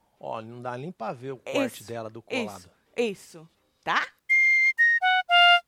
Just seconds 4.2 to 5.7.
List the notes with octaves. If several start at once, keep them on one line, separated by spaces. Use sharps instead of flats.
C7
A#6
F#5
F5